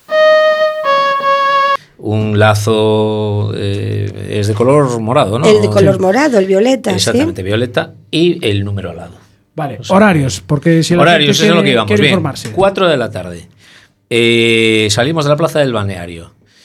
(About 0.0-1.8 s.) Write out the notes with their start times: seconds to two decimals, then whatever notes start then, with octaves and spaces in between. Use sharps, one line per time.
0.11 D#5
0.85 C#5
1.23 C#5